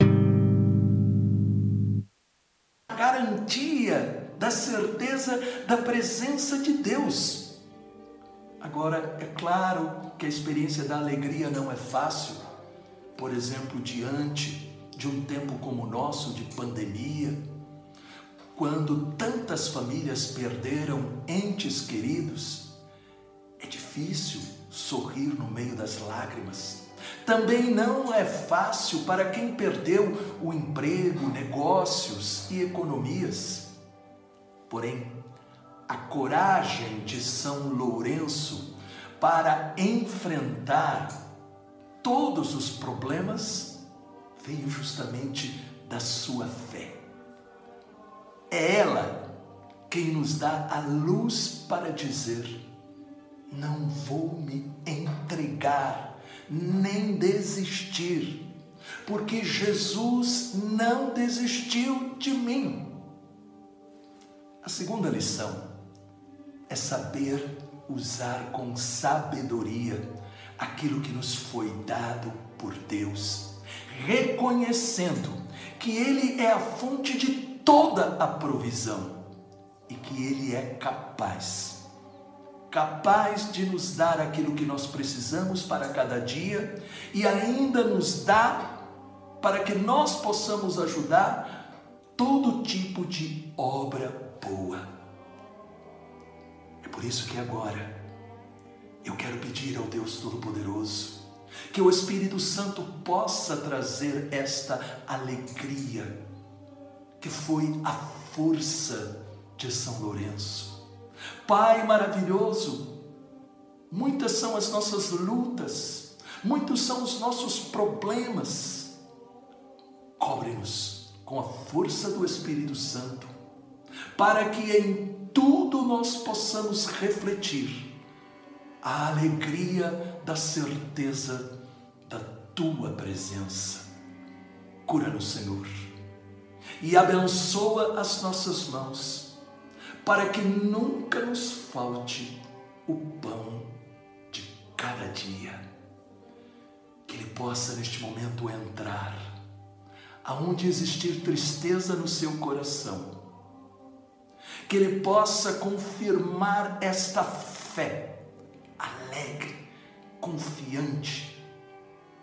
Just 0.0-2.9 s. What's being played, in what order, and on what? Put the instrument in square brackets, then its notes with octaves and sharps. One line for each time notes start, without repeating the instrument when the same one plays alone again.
[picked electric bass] G#2 C3 D#3 G3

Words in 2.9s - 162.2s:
garantia da certeza da presença de Deus. Agora, é claro que a experiência da alegria não é fácil. Por exemplo, diante de um tempo como o nosso de pandemia, quando tantas famílias perderam entes queridos, é difícil sorrir no meio das lágrimas. Também não é fácil para quem perdeu o emprego, negócios e economias. Porém, a coragem de São Lourenço para enfrentar todos os problemas veio justamente da sua fé. É ela quem nos dá a luz para dizer: não vou me entregar, nem desistir, porque Jesus não desistiu de mim. A segunda lição é saber usar com sabedoria aquilo que nos foi dado por Deus, reconhecendo que Ele é a fonte de toda a provisão e que Ele é capaz, capaz de nos dar aquilo que nós precisamos para cada dia e ainda nos dá para que nós possamos ajudar todo tipo de obra boa. É por isso que agora eu quero pedir ao Deus Todo-Poderoso que o Espírito Santo possa trazer esta alegria, que foi a força de São Lourenço. Pai maravilhoso, muitas são as nossas lutas, muitos são os nossos problemas. Cobre-nos com a força do Espírito Santo, para que em tudo nós possamos refletir a alegria da certeza da tua presença. Cura-nos, Senhor, e abençoa as nossas mãos, para que nunca nos falte o pão de cada dia. Que Ele possa neste momento entrar, aonde existir tristeza no seu coração, que Ele possa confirmar esta fé alegre, confiante,